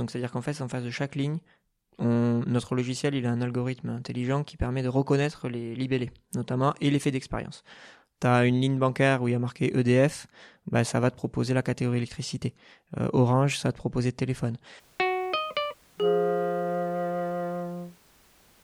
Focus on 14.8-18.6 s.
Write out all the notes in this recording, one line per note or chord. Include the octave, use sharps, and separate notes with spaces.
F#4
D#5
D5
F3 G#4